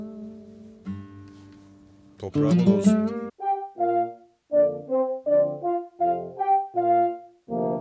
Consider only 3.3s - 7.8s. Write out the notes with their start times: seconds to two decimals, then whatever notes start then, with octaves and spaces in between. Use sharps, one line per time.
3.41 G4 G5
3.78 A#2 A#3 F4 F5
4.52 F2 D3 A#3 D4 D5
4.89 C4 C5
5.27 D2 D3 F3 C4 D4 D5
5.63 F4 F5
6.00 F2 C3 F3 C4 F4 F5
6.38 G4 G5
6.75 A#2 A#3 F4 F5
7.49 D2 C3 F3 A#3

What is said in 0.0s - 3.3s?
Toprağı olsun.